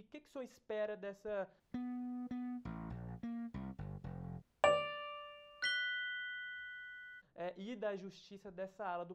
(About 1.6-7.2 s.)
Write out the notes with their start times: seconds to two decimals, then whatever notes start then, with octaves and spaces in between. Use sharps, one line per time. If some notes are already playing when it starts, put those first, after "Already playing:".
1.74 B3
2.31 B3
2.65 A1
2.90 A#1
3.23 A#3
3.54 C2
3.78 G1
4.04 F1
4.64 D5 F7
5.62 F#6 B6 G7